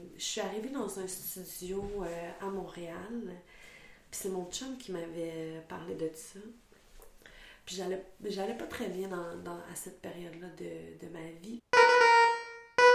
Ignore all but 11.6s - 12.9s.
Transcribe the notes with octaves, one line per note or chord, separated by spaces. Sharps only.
B4
A#4
B4
A#4
B4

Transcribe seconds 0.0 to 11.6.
je suis arrivée dans un studio à Montréal. Puis c'est mon chum qui m'avait parlé de ça. Puis j'allais, pas très bien à cette période-là de, de, ma vie.